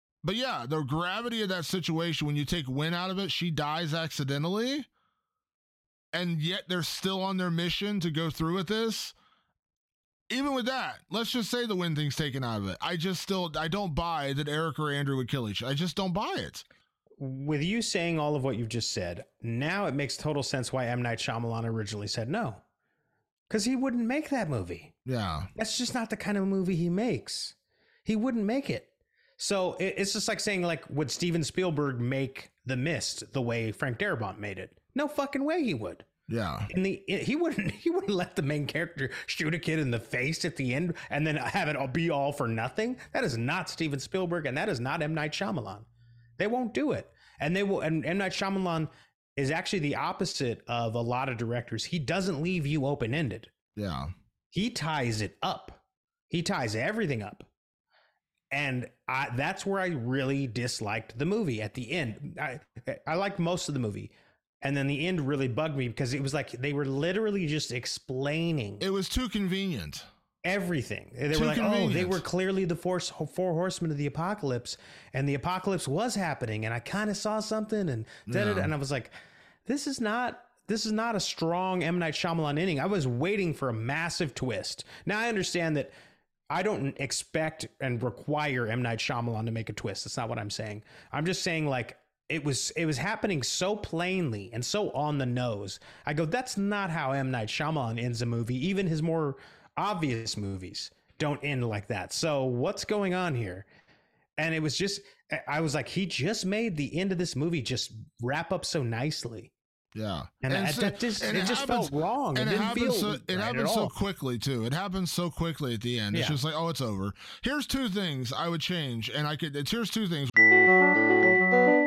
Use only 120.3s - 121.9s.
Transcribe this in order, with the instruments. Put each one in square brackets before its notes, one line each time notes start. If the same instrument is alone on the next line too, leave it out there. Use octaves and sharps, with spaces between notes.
[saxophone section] A2 [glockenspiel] B6
[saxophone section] F#4
F#3
D4
A2
F#4
[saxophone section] F#3 [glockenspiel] B6
[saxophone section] F#3
B3
D4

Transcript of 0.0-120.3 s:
but yeah, the gravity of that situation when you take Wen out of it, she dies accidentally, and yet they're still on their mission to go through with this. Even with that, let's just say the Wen thing's taken out of it. I just still I don't buy that Eric or Andrew would kill each. other. I just don't buy it. With you saying all of what you've just said, now it makes total sense why M Night Shyamalan originally said no, because he wouldn't make that movie. Yeah, That's just not the kind of movie he makes. He wouldn't make it. So it- it's just like saying, like, would Steven Spielberg make The Mist the way Frank Darabont made it? No fucking way he would. yeah. In the he wouldn't he wouldn't let the main character shoot a kid in the face at the end and then have it all be all for nothing. That is not Steven Spielberg and that is not M Night Shyamalan. They won't do it, and they will. And M Night Shyamalan is actually the opposite of a lot of directors. He doesn't leave you open ended Yeah. he ties it up. He ties everything up. And I, that's where I really disliked the movie at the end. I, I liked most of the movie. And then the end really bugged me because it was like they were literally just explaining It was too convenient. Everything. They Too were like, oh, they were clearly the force, four horsemen of the apocalypse, and the apocalypse was happening, and I kind of saw something, and da-da-da. And I was like, this is not. This is not a strong M Night Shyamalan ending. I was waiting for a massive twist. Now I understand that I don't expect and require M Night Shyamalan to make a twist. That's not what I'm saying. I'm just saying like it was it was happening so plainly and so on the nose. I go, that's not how M Night Shyamalan ends a movie. Even his more obvious movies don't end like that. So what's going on here? And it was just I was like, he just made the end of this movie just wrap up so nicely. Yeah, And that- so- that just- and it just felt wrong. It And it, didn't happens feel so it happens so quickly too. It happens so quickly at the end. It's Yeah. just like, oh, it's over. Here's two things I would change, and I could. It's here's two things.